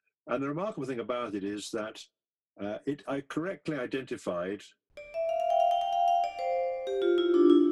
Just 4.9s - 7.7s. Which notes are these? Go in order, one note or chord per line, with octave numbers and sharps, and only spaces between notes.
D5
E5
F5
F5
G5
F5
G5
G5
F5
F5
D5
C5
G4
F4
E4
D4
E4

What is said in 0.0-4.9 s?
And the remarkable thing about it is that uh, it, I correctly identified